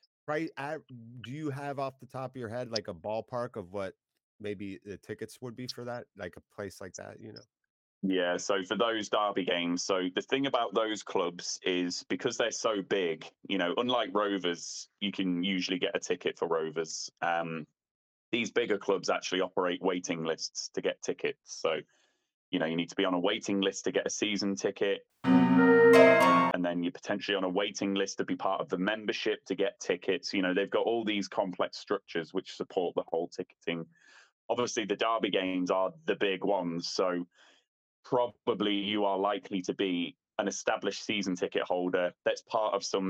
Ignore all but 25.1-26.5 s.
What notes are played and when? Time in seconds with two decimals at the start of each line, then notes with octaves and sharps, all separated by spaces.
25.24 C3 F#3 B3
25.58 A#4
25.93 D#4 E4 C5
26.20 F3 A#5 C#6